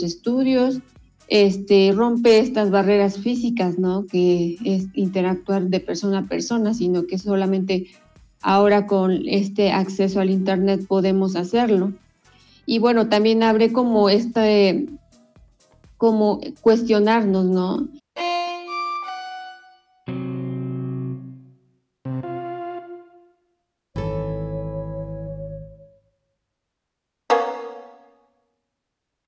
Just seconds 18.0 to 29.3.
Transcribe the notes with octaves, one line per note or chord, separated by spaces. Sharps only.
F4
D6
F#5
C3 F#3 C4
C3
F4
G#1 E3 A4 C#5
A#3 B3 C#4